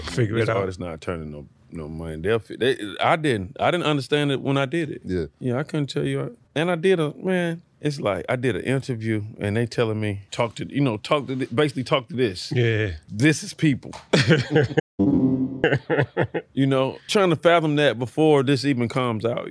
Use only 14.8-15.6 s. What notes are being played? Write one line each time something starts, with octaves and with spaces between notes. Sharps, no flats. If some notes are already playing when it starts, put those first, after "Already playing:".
G2
C#3
F2
C3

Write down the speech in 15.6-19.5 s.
you know, trying to fathom that before this even comes out.